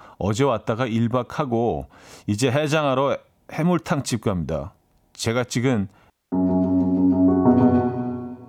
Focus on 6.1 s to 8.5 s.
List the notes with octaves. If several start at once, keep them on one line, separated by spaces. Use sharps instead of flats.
F#2
F#2
F#2
F#2
F#2
F#2
F#4
B2
B2